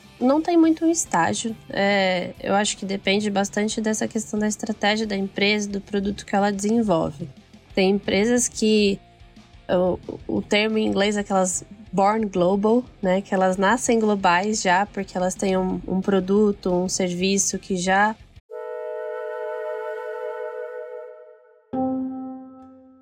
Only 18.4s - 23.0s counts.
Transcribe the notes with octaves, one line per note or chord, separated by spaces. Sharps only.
A4 B4 D#5
C4